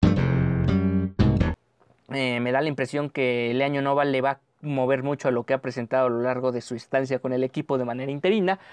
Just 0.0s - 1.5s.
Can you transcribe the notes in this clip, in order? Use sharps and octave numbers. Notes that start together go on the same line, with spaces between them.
G2 F3 G3 A3
F1 E2 C3
F#2 G3
C2 G#2 B2
D#1 E2 G2 E3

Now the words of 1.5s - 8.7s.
eh, me da la impresión que Leaño Nova le va a mover mucho a lo que ha presentado a lo largo de su estancia con el equipo de manera interina,